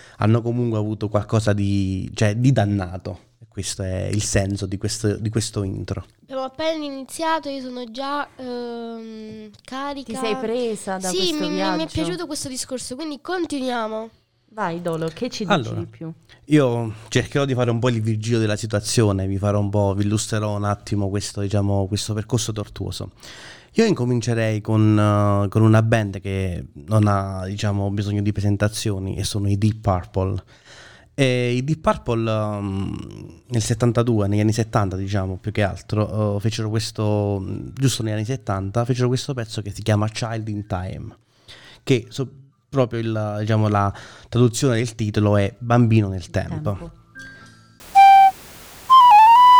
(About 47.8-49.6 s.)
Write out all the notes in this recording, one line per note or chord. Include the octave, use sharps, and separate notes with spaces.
G5
C6
B5
G#5
A5
A#5
B5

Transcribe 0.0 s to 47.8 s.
hanno comunque avuto qualcosa di, cioè, di dannato. Questo è il senso di questo, di questo intro. Abbiamo appena iniziato, io sono già ehm, carica. Ti sei presa da sì, questo mi, viaggio? mi è piaciuto questo discorso, quindi continuiamo. Vai Dolo, che ci dici Allora. di più? Io cercherò di fare un po' il Virgilio della situazione, vi farò un po', vi illustrerò un attimo questo, diciamo, questo percorso tortuoso. Io incomincerei con, eh, con una band che non ha diciamo, bisogno di presentazioni e sono i Deep Purple. E I Deep Purple um, nel 72, negli anni 70 diciamo più che altro, eh, fecero questo, giusto negli anni 70, fecero questo pezzo che si chiama Child in Time, che so- proprio il, diciamo, la traduzione del titolo è Bambino nel tempo.